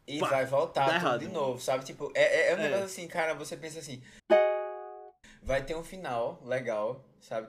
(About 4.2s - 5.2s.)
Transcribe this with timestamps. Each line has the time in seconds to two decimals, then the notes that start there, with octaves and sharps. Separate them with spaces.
4.30 F#4 G#4 D#5 F#5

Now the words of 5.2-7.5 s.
vai ter um final legal, sabe?